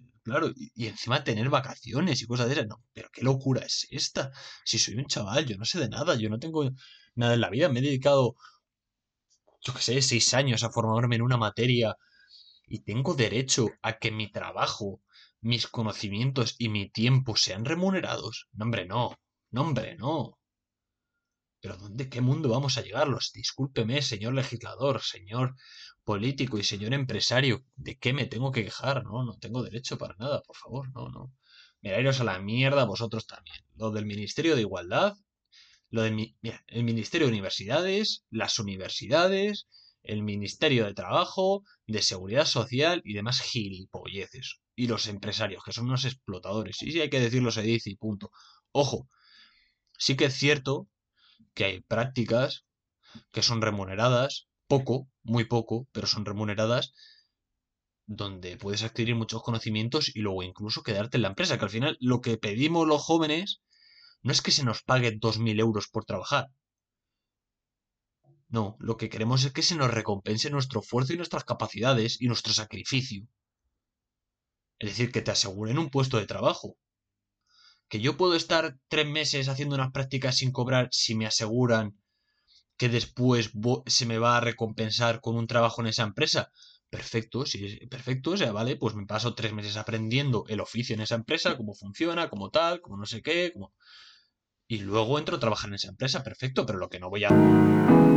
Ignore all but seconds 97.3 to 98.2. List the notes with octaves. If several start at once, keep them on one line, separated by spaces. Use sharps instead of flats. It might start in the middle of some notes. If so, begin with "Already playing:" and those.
Already playing: G#2 D#3 F#3 A3 D#4
C#3 E3 G#3 B3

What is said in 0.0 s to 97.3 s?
claro. Y, encima tener vacaciones y cosas de esas. No, pero qué locura es esta. Si soy un chaval, yo no sé de nada, yo no tengo nada en la vida. Me he dedicado, yo qué sé, seis años a formarme en una materia y tengo derecho a que mi trabajo mis conocimientos y mi tiempo sean remunerados? No, hombre, no. No, hombre, no. Pero ¿dónde qué mundo vamos a llegarlos? Discúlpeme, señor legislador, señor político y señor empresario, ¿de qué me tengo que quejar? No, no tengo derecho para nada, por favor, no, no. Mira, iros a la mierda vosotros también. Lo del Ministerio de Igualdad, lo del el Ministerio de Universidades, las universidades, el Ministerio de Trabajo, de Seguridad Social y demás gilipolleces y los empresarios, que son unos explotadores. Y sí hay que decirlo, se dice y punto. Ojo, sí que es cierto que hay prácticas que son remuneradas, poco, muy poco, pero son remuneradas, donde puedes adquirir muchos conocimientos y luego incluso quedarte en la empresa, que al final lo que pedimos los jóvenes no es que se nos pague 2.000 euros por trabajar. No, lo que queremos es que se nos recompense nuestro esfuerzo y nuestras capacidades y nuestro sacrificio. Es decir, que te aseguren un puesto de trabajo. Que yo puedo estar tres meses haciendo unas prácticas sin cobrar si me aseguran que después se me va a recompensar con un trabajo en esa empresa. Perfecto, sí, perfecto, o sea, vale, pues me paso tres meses aprendiendo el oficio en esa empresa, cómo funciona, cómo tal, cómo no sé qué, cómo... Y luego entro a trabajar en esa empresa, perfecto, pero lo que no voy a